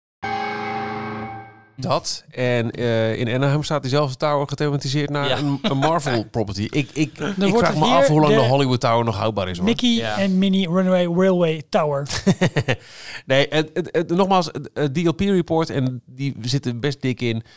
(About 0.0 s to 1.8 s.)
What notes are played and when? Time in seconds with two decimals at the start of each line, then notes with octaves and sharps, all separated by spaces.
0.24 A2 G#4 G5 G6 C#7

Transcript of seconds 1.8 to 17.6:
Dat. En eh, in Anaheim staat diezelfde tower gethematiseerd naar Ja. een, een Marvel property. Ik, ik, ik vraag me af hoe lang de, de Hollywood Tower nog houdbaar is hoor. Mickey Ja. en Minnie Runaway Railway Tower. Nee, het, het, het- nogmaals, het, DLP-report, en die zit er best dik in,